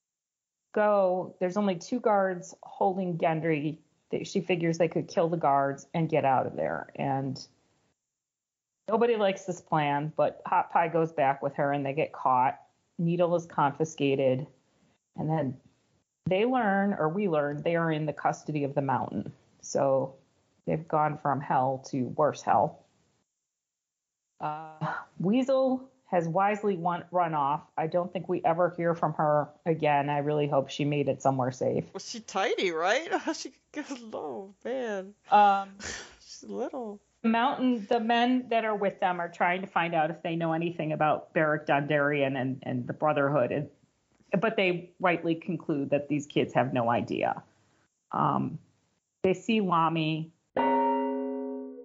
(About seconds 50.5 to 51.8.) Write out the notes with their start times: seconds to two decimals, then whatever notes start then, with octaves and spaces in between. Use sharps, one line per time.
50.57 C4 G#4 B4 C#5 A#5